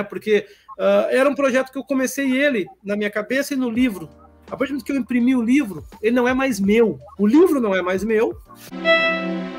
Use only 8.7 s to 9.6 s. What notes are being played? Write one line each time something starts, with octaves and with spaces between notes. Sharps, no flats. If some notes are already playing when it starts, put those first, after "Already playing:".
Already playing: F#3 C4 E4
E5